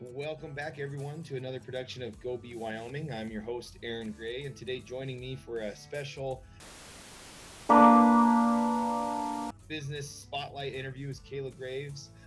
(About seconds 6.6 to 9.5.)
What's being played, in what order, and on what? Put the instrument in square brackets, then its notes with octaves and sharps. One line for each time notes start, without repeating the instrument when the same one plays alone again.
[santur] A#3 D4 B4